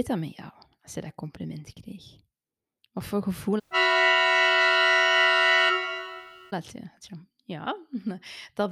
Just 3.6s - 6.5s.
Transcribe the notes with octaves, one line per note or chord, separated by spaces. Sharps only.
F#4 E5 B5 F6